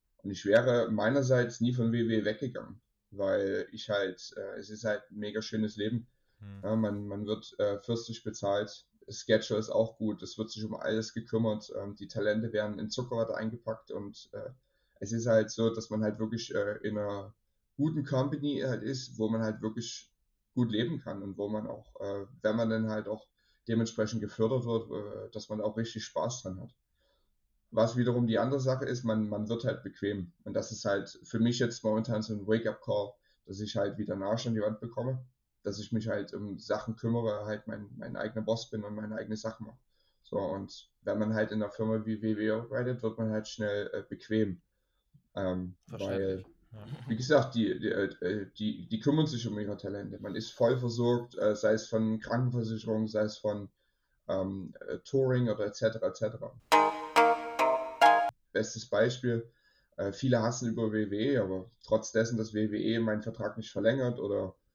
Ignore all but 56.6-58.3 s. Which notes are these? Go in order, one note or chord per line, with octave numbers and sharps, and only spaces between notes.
D#3 G#3
D#3 A#3
C3 D#3
D#3 G#3 F5 G#5